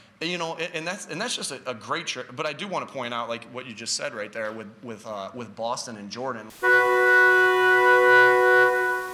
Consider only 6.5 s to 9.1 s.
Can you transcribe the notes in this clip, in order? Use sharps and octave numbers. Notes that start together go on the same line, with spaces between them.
F#4 B4